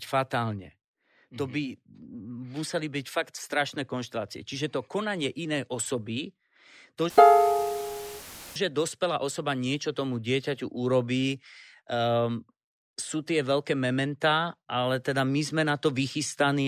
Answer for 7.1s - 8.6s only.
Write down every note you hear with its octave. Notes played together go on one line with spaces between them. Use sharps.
G#4 A4 F5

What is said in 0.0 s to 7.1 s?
fatálne. To mhm. by museli byť fakt strašné konštelácie. Čiže to konanie inej osoby to,